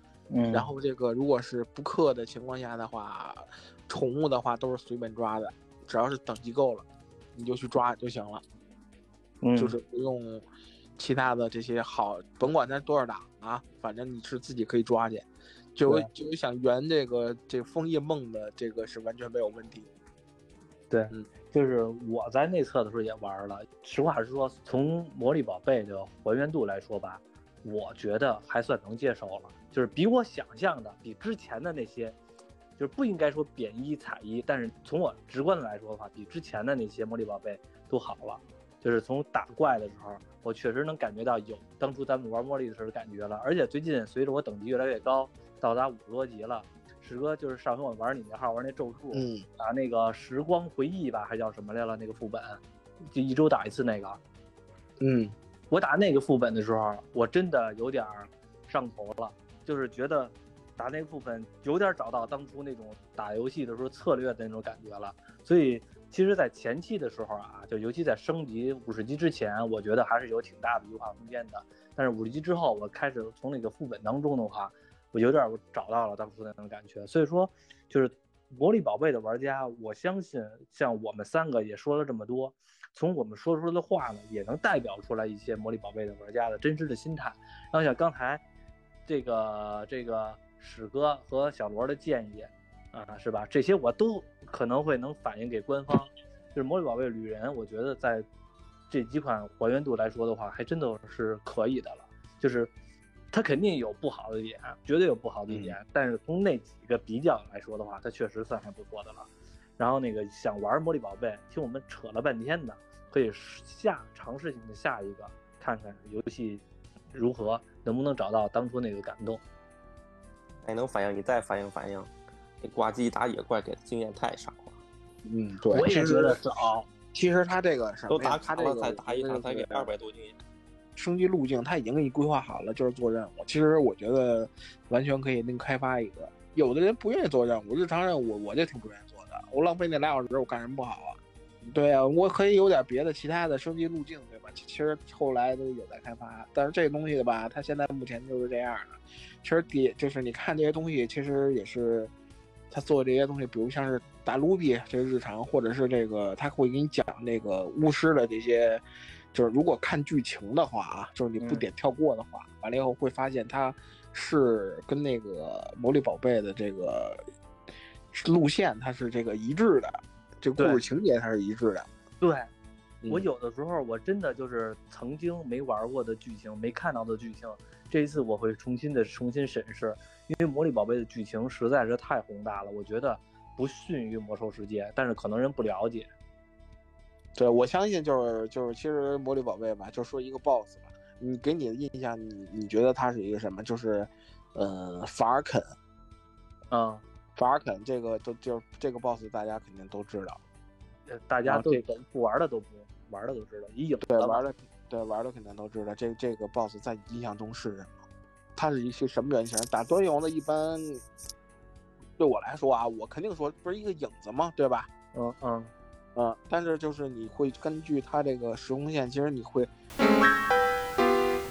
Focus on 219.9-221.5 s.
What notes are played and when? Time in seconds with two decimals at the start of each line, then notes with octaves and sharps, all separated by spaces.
219.99 G#3 A3 C4 C#4
220.21 C#6 E6 G6 G#6 A#6
220.50 B4 G5
220.98 B3 F4 G4